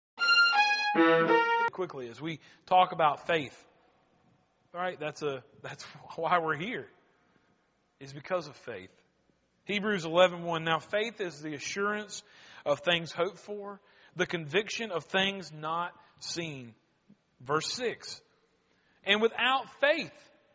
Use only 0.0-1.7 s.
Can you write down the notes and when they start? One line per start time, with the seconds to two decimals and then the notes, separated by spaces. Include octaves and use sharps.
0.22 F6
0.56 G#5
0.96 E3
1.29 A#4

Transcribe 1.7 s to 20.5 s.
quickly, as we talk about faith, right? That's a that's why we're here. Is because of faith. Hebrews 11:1 Now faith is the assurance of things hoped for, the conviction of things not seen. Verse 6. And without faith